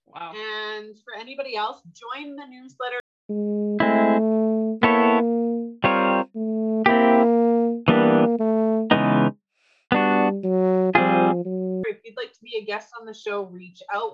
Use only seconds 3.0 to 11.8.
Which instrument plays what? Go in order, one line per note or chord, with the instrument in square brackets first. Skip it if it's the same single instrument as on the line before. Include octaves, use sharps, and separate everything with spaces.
[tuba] G#3
[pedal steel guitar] G#3 C4 E4 [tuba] A3
[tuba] A#3 [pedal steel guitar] B3 E4 A4 C#5
[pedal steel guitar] G3 C4 F4 A#4 C#5
[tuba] A3
[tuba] A#3 [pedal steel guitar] C4 E4 G4
[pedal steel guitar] E3 G3 B3 D4 G4 [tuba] A#3
[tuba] A3
[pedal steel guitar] C#3 E3 G#3 B3 D#4
[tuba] G3 [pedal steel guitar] B3 D4 F#4
[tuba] F#3
[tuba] F3 [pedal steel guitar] G3 C4 F4 G#4
[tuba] F#3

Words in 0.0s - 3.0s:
Wow. And for anybody else, join the newsletter.